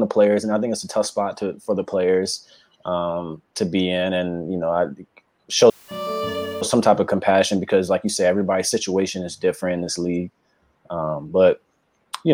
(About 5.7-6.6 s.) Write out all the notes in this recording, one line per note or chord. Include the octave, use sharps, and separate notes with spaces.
F#3 D5
A3
F#2
A3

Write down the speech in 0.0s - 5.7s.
the players, and I think it's a tough spot to for the players um, to be in. And you know, I show